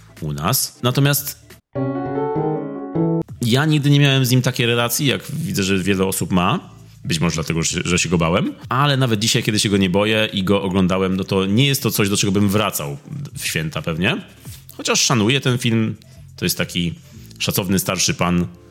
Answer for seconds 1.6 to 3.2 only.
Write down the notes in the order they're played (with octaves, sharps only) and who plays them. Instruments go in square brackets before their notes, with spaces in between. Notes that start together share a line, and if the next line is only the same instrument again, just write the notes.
[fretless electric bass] C3 [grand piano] C#4
[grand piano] F#4
[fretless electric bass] C#3
[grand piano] A4
[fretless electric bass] D#3 [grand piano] G#3
[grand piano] C#4
F#4
[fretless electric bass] E3 [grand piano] A4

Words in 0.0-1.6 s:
u nas. Natomiast